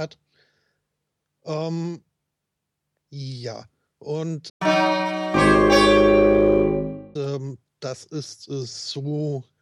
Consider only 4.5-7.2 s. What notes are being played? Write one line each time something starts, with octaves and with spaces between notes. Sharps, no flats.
F#3 D#4
G#1 G4 C5 C#5
G4 C#5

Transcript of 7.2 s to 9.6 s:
ähm, das ist äh, so